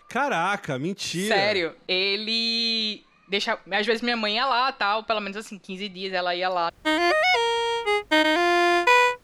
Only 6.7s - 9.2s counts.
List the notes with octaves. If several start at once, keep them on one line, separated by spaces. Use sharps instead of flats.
D#4
F4
D#5
F#5
A#4
G#4
D#4
D#4
F4
B4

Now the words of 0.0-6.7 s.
Caraca, mentira! Sério, ele deixa. Às vezes minha mãe ia lá, tal, pelo menos assim, 15 dias ela ia lá.